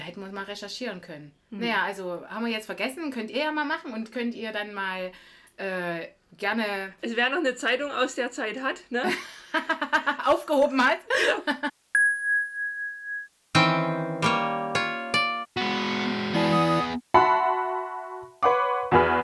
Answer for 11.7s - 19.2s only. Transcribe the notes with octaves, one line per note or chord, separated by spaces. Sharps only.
G#6
D#3 E3 C4 C#4 G5
G3 A#3 C#5
F4 C#5
D5
G#3 B3 F#4
E3 B3 E4 G#4 D5 A5
F#5 D#6
F#4 E5 F#5 A5 B5 C6
B4 C#5 F#5 C6 D6
E2 F#4 G#4 B4 F6